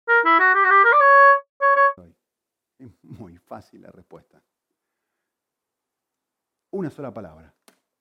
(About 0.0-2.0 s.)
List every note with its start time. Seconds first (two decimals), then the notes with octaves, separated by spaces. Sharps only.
0.09 A#4
0.25 E4
0.39 F#4
0.55 G4
0.64 F#4
0.70 G4
0.85 A#4
0.93 D5
1.00 C#5
1.61 C#5
1.76 C#5